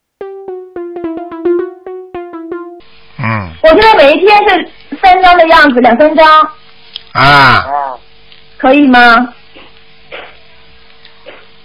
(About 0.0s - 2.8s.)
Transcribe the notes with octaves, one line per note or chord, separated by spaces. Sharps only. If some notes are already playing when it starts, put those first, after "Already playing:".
G4
F#4
F4
F4
E4
F4
E4
F4
F#4
F#4
F4
E4
F4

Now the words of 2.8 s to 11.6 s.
嗯。我现在每一天是三张的样子，两三张，啊，可以吗？